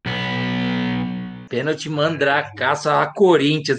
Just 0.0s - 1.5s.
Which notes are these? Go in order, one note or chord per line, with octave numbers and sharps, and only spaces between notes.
B1 B3